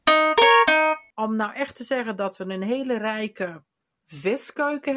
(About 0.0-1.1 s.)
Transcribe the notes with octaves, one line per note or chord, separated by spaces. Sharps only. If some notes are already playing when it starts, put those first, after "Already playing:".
D#4
A#4 C#5
D#4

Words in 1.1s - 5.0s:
om nou echt te zeggen dat we een hele rijke viskeuken